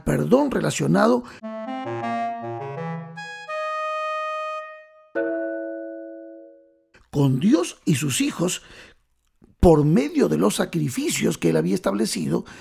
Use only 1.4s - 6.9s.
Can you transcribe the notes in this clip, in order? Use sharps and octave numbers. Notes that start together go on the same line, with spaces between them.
A3
C4
A#2
A#3
A#2
C#3
E3
G#5
D#5
E4 A#4 C#5 E5 F#6